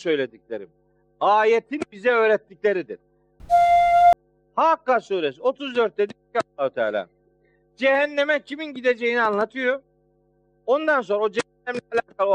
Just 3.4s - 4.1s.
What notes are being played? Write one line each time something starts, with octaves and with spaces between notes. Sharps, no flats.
F5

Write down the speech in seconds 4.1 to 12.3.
Hakka suresi 34'te diyor ki Allahu Teala cehenneme kimin gideceğini anlatıyor. Ondan sonra o cehennemle alakalı